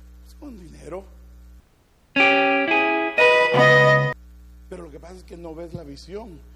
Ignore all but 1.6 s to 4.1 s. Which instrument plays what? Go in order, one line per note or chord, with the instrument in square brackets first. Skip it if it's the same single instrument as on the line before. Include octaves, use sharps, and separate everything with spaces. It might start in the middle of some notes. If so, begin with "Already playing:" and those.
[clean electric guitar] C#4 G4
E4 G#4
[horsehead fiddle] B4 [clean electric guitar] D#5
[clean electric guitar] C#2 [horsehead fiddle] B3 D#5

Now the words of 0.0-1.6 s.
Pues con dinero.